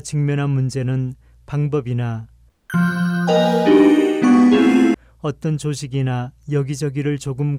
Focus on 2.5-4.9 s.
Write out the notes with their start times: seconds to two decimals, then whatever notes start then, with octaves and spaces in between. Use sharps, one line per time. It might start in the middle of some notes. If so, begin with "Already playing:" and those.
2.70 F3 F#6 G6
3.27 A#3 A#4 B4 D#5 G5 G#5
3.66 D4 D#4 F#4 G4
4.22 G#3 B3 D4 F#5 C#6
4.52 A3 C4 E4 F4 G#4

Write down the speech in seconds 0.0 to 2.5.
직면한 문제는 방법이나